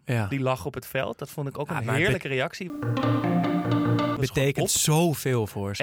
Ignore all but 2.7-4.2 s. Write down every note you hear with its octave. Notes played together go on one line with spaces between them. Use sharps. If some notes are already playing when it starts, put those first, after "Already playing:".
Already playing: D4
A#2
C4
A#2 D4
F3
F3 D4
A#2
D4
A#2
D4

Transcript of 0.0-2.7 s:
Ja. Die lag op het veld. Dat vond ik ook Ja, een heerlijke reactie.